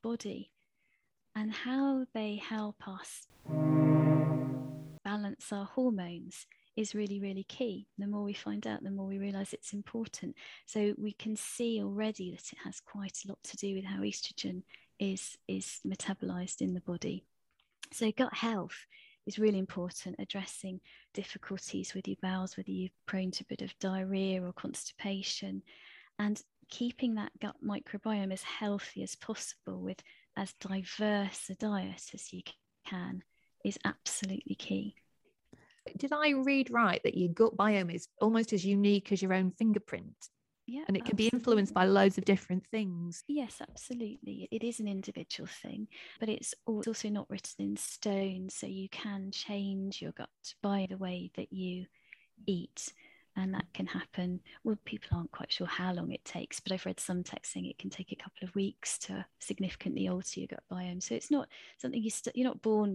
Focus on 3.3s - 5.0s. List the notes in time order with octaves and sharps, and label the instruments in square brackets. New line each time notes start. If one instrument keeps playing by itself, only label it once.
[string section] C3 D#3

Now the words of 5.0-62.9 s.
balance our hormones is really, really key. The more we find out, the more we realize it's important. So we can see already that it has quite a lot to do with how estrogen is, is metabolized in the body. So gut health is really important, addressing difficulties with your bowels, whether you're prone to a bit of diarrhea or constipation, and keeping that gut microbiome as healthy as possible with as diverse a diet as you can is absolutely key. Did I read right that your gut biome is almost as unique as your own fingerprint? Yeah. And it can absolutely. be influenced by loads of different things. Yes, absolutely. It is an individual thing, but it's also not written in stone. So you can change your gut by the way that you eat and that can happen. Well, people aren't quite sure how long it takes, but I've read some text saying it can take a couple of weeks to significantly alter your gut biome. So it's not something you st- you're not born